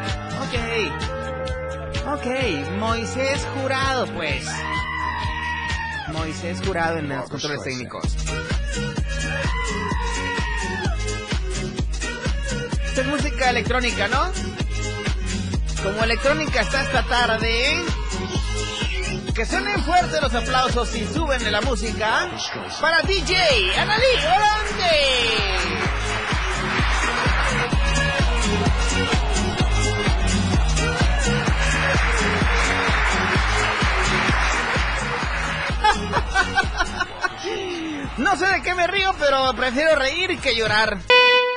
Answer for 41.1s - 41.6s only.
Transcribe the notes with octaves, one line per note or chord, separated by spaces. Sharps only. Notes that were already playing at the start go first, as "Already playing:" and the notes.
Already playing: B4